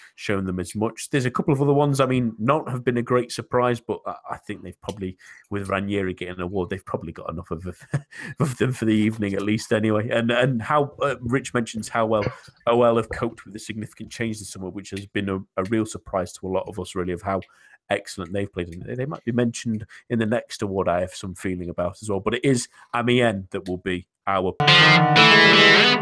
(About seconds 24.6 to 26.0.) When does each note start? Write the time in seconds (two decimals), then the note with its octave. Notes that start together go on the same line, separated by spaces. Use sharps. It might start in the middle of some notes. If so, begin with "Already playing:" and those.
Already playing: D3 D#3
24.68 F3
24.81 D#3
25.17 E3 A3
25.30 G#3
25.45 G3
25.54 E3 G#3
25.82 B3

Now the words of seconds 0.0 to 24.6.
shown them as much. There's a couple of other ones. I mean, not have been a great surprise, but I think they've probably, with Ranieri getting an award, they've probably got enough of, of them for the evening at least. Anyway, and and how uh, Rich mentions how well OL have coped with the significant change this summer, which has been a, a real surprise to a lot of us, really, of how excellent they've played. They might be mentioned in the next award. I have some feeling about as well, but it is Amiens that will be our